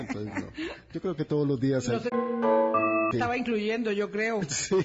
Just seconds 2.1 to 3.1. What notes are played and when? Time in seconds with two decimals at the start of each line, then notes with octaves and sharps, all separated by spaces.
2.12 A#3 A#4 B4 C6
2.42 E4 A4 C#5 A5 B5 D6
2.74 A2 E5 D6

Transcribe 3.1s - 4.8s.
estaba incluyendo, yo creo. Sí.